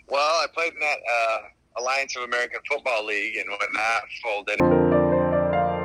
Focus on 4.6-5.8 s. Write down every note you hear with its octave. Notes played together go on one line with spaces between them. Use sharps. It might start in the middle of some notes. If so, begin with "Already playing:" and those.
Already playing: F2 D3 F3 C4
A#4
D5
C5
D5
F5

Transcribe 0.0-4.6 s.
Well, I played in that uh, Alliance of American Football League, and when that folded,